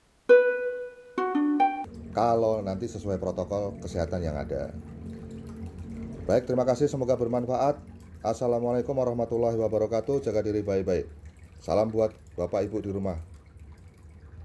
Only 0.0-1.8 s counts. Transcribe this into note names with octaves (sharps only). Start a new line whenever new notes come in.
B4
F#4
D4
G5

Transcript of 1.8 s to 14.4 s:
kalau nanti sesuai protokol kesehatan yang ada. Baik terima kasih semoga bermanfaat. Assalamualaikum warahmatullahi wabarakatuh. Jaga diri baik-baik. Salam buat bapak ibu di rumah